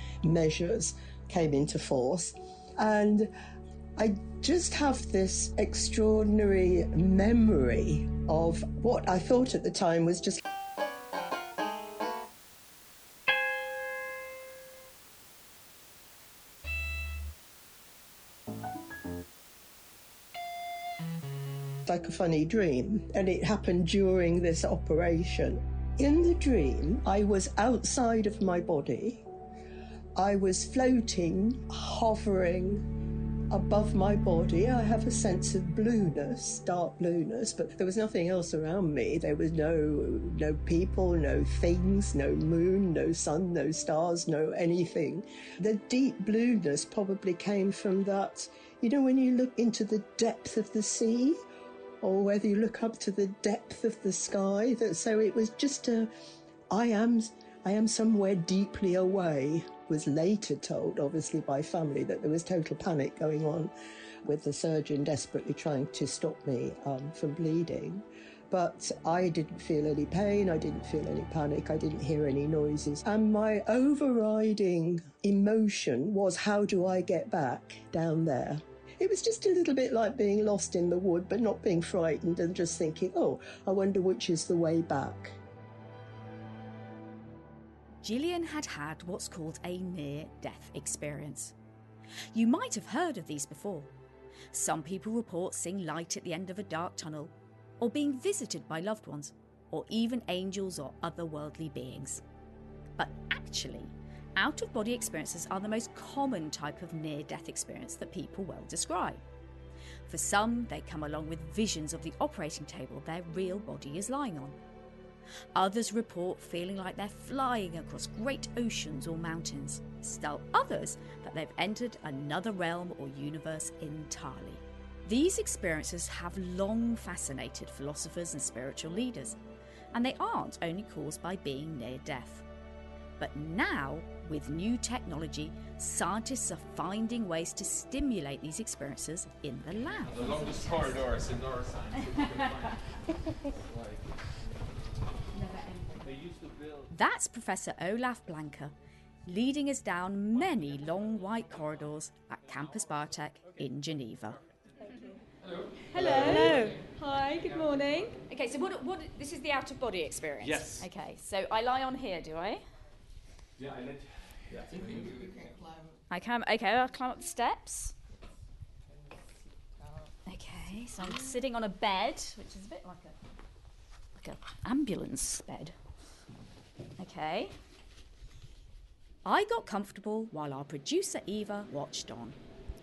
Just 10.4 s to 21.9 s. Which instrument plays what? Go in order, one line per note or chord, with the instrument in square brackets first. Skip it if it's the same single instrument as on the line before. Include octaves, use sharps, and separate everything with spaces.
[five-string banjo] G4
B3 C#4 C#5 D5
F3 G3 C5 F#5 A#5
F4 A#4 F5 F#5
G#3 A3 D#4 G#4
A3 A#3 F#4 B4
[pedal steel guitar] C5 G#5
[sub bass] D2 [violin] E5
[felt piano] A1
F#5
E4
G#6
F2
[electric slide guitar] F5
E3
C#3